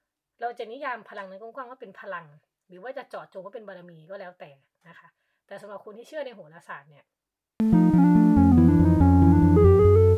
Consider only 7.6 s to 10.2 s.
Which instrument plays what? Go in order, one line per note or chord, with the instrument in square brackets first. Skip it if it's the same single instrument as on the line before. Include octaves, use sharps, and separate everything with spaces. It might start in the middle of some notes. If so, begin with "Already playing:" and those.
Already playing: [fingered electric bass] A3
[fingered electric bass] F3 [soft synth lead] D#4
[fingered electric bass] F3 [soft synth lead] C#4
[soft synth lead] D4
[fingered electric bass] A3
[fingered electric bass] F2 [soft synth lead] C#4
[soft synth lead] B3
[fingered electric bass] E3
[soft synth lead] D4
[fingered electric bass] F2
[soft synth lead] D#4
[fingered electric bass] F2 [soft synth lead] C#4
[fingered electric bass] E3
[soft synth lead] D4
[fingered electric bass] F2
[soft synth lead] G#4
[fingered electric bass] F#2 [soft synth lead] G4
[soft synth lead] G#4
[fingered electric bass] F#2
[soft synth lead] A4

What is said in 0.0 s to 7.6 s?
เราจะนิยามพลังในกว้างๆว่าเป็นพลังห รือว่าจะเจาะจงว่าเป็นบารมีก็แล้วแต่นะคะแต่สำหรับคุณที่เชื่อในโหราศาสตร์เนี่ย